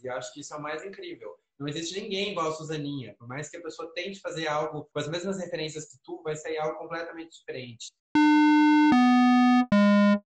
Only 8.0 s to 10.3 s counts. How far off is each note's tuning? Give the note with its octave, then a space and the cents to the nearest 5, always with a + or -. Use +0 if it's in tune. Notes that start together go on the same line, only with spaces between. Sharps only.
D4 +45
B3 +10
G#3 -30